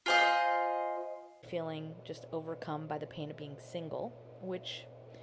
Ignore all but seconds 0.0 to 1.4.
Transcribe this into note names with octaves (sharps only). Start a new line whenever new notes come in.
F4 C5 D#5 F5 G#5 C7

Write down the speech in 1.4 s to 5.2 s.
feeling just overcome by the pain of being single, which,